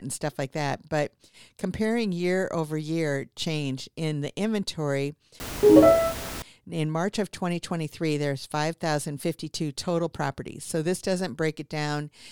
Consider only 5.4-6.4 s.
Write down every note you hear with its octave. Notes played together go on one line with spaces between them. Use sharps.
G#4
D#4
C#5
E5